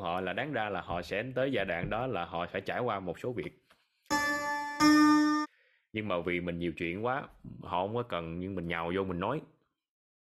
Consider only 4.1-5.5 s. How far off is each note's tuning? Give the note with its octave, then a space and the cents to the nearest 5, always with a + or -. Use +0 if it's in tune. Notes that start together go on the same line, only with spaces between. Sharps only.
D4 -15
D4 +45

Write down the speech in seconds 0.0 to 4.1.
họ là đáng ra là họ sẽ tới giai đoạn đó là họ phải trải qua một số việc.